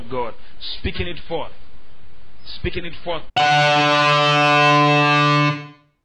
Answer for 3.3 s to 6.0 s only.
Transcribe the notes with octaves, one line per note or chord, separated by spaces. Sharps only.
D3 F#5